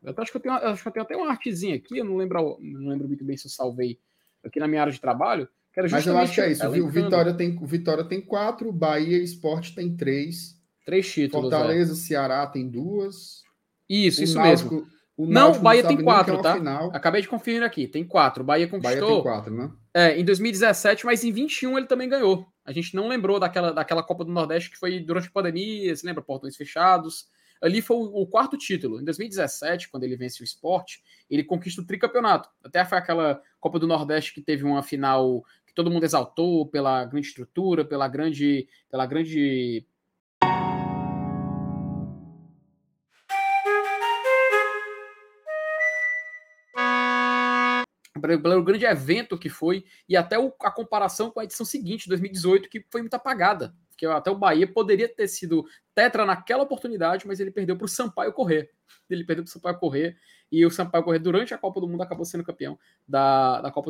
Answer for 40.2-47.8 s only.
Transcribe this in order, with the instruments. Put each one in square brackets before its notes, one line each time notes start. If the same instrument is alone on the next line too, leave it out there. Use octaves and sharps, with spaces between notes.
[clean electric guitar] E2 G2 C#3 F#4 A#5
[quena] G5
G#4
G5
A#5
C5
G#4
[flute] D#5
B6
[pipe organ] B3 C#5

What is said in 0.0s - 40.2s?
Eu acho que eu tenho, acho que eu tenho até uma artezinha aqui. Eu não lembro, não lembro muito bem se eu salvei aqui na minha área de trabalho. Mas eu acho que é isso. O Vitória tem, Vitória tem quatro, Bahia Esporte tem três. Três títulos. Fortaleza, é. Ceará tem duas. Isso, o isso Náutico, mesmo. O não, o Bahia tem quatro, é tá? Final. Acabei de conferir aqui. Tem quatro. O Bahia conquistou. Bahia tem quatro, né? É, em 2017, mas em 21 ele também ganhou. A gente não lembrou daquela, daquela Copa do Nordeste que foi durante a pandemia, se lembra? Portões fechados. Ali foi o, o quarto título. Em 2017, quando ele vence o esporte, ele conquista o tricampeonato. Até foi aquela Copa do Nordeste que teve uma final que todo mundo exaltou pela grande estrutura, pela grande, pela grande